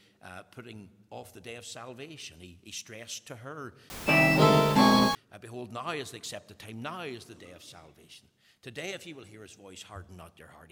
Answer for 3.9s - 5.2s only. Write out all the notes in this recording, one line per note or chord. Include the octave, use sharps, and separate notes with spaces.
C2 D#3 D5 E5 E7
D2 G#3 A4 A#4 E5
A#1 B2 G#3 C4 G#5 A5 C#6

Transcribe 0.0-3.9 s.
uh, putting off the day of salvation. He, he stressed to her,